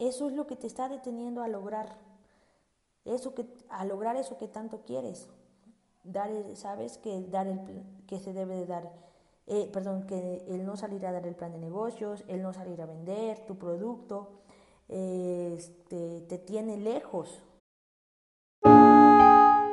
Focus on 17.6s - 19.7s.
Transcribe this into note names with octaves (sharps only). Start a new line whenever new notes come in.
A#2 D4 G#4
G5